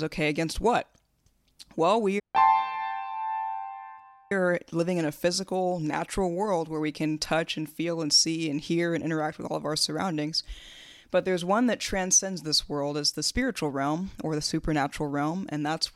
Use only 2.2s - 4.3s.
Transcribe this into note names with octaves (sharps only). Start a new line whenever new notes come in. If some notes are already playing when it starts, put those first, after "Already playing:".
G5 A5 C6